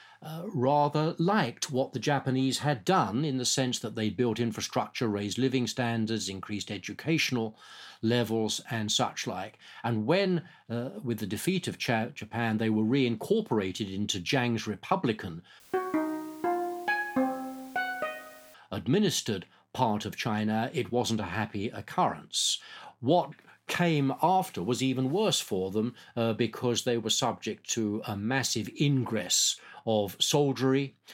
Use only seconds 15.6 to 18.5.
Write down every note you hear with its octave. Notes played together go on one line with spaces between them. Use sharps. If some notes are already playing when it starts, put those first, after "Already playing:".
F#4
D#4
F4
G#5
C4
F#5
D#5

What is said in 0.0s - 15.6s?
uh, rather liked what the Japanese had done in the sense that they built infrastructure, raised living standards, increased educational levels, and such like. And when, uh, with the defeat of Japan, they were reincorporated into Jiang's Republican